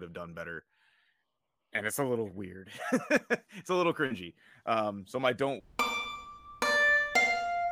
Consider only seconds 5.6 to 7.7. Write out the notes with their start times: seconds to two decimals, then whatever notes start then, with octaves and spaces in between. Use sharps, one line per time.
5.79 D6
6.62 D5
7.15 F5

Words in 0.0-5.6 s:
have done better. And it's a little weird. it's a little cringy. Um, so my don't